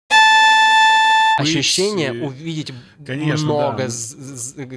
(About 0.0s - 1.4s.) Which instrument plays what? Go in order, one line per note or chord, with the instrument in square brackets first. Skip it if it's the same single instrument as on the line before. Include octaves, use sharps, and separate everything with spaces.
[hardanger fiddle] A5